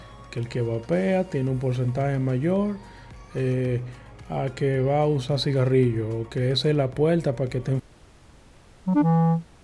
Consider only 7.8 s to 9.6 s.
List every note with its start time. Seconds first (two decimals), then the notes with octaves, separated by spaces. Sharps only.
8.87 F#3
8.95 D4
9.03 E3